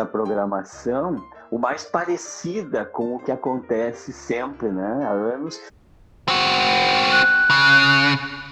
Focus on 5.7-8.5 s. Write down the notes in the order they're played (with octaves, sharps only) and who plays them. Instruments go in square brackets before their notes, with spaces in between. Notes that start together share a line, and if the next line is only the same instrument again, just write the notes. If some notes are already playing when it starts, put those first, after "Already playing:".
[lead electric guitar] C4 F#4
[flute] F#6
[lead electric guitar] C#3